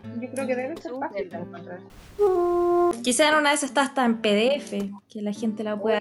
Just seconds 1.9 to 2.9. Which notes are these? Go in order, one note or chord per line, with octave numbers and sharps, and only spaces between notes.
G#4
F#4
F4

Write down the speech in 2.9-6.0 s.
Quizá en una vez está hasta en PDF, que la gente la pueda.